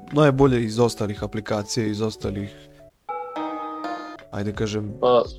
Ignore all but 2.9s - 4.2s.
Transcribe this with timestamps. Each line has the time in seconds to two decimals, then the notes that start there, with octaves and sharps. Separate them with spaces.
3.09 B4 G#5 E6
3.36 D#3 D#4 D#6
3.84 F4